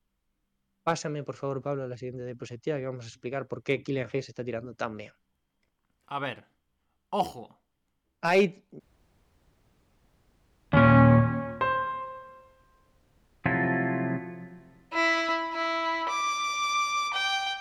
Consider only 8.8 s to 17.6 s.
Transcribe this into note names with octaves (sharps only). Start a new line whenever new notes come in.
D#2 A#2 C#4
C5
C3 F3 F#3 A3 E4 F4
E4
E4
D6
G5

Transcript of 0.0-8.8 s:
Pásame por favor Pablo a la siguiente diapositiva que vamos a explicar por qué Kylian Hayes está tirando tan bien. A ver, ojo. Ahí